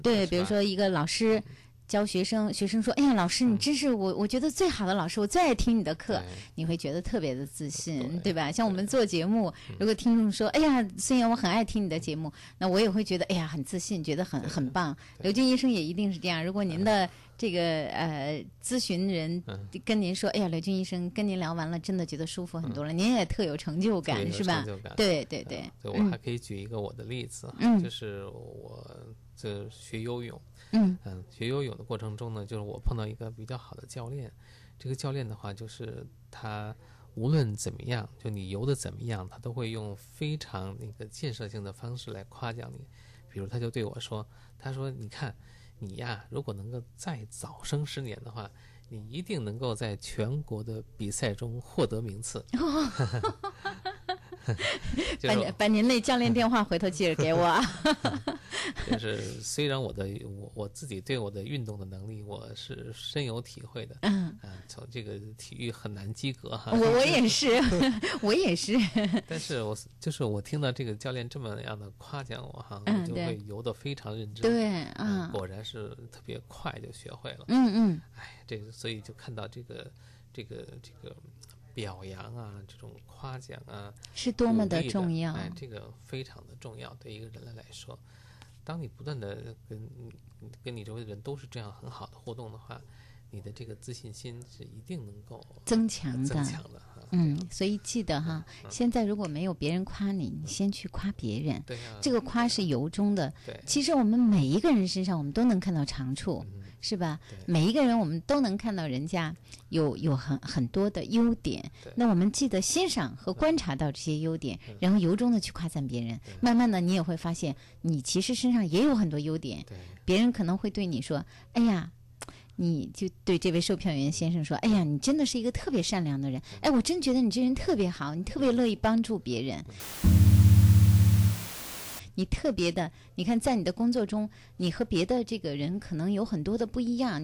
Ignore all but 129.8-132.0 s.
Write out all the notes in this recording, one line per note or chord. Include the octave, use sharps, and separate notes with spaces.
F2 G#2